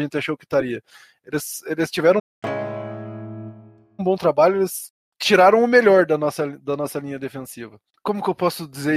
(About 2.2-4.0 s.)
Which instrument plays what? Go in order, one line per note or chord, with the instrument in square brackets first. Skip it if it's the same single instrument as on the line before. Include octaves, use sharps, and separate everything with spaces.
[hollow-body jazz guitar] A2 G#3 [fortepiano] C#3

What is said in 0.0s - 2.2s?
a gente achou que estaria. Eles, eles tiveram